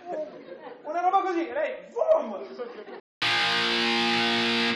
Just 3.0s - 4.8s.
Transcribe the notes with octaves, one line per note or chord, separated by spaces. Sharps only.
A#2 F3